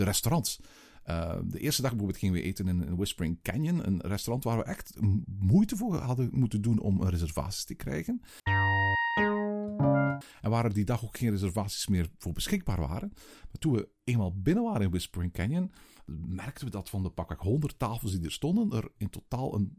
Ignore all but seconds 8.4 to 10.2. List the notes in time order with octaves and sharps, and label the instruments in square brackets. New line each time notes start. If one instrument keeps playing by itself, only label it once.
[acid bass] G2 [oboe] A#5
[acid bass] G#3 [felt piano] G#4
[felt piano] C#3 D5
[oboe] F5